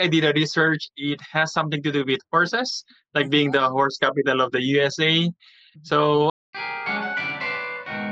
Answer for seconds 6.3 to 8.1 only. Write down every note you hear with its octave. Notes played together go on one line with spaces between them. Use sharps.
G4 G#4 A#4
F#3 G#3 C#4 D4 C#5 F#5
F#5
C2 F#2 D3 E4 D5 B5
B4 C#5 D5 E5 B5 C6
G#2 B2 D#3 F#4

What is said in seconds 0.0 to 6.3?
I did a research. It has something to do with horses, like being the horse capital of the USA. So